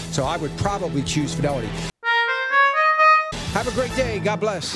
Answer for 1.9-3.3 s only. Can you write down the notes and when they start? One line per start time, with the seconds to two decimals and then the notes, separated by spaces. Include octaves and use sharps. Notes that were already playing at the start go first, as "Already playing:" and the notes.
2.05 A#4
2.28 C5
2.52 C#5
2.75 D#5
2.99 D#5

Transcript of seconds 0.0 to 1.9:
So I would probably choose Fidelity.